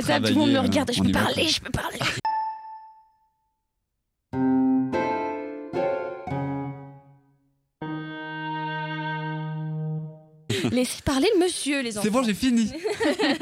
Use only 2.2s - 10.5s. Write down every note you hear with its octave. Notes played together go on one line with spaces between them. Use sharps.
A5
C3
D4 E4 F4 A4 C5 E5
F4 F#4 A4 C5 C#5 G5
C#3 F#5
D#3 D#4